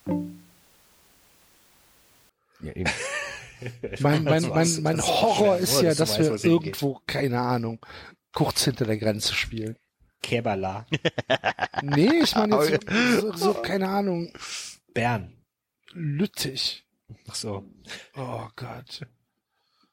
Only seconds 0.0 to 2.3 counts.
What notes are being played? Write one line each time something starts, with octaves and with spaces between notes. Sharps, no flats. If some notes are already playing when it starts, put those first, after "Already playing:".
G2 F3 D4